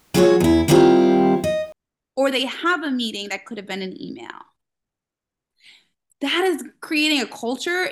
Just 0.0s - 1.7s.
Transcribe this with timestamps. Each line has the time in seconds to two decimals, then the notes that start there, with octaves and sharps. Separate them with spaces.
0.14 F#3 G#3 F4 F#4 A#4 C#5
0.40 E2 E4
0.68 D#3 G3 C4 E4 F4 G4
1.44 D#5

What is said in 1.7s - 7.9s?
or they have a meeting that could have been an email. That is creating a culture.